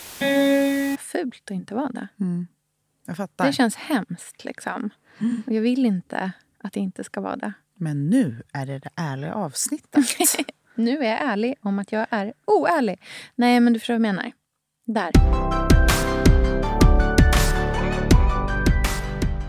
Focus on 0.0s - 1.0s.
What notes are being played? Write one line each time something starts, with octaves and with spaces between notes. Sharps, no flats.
C#4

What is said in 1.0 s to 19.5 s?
fult att inte vara det. Jag fattar. Det känns hemskt. Liksom. Och jag vill inte att det inte ska vara det. Men nu är det det ärliga avsnittet. Nu är jag ärlig om att jag är oärlig. Nej, men du förstår vad jag menar. Där.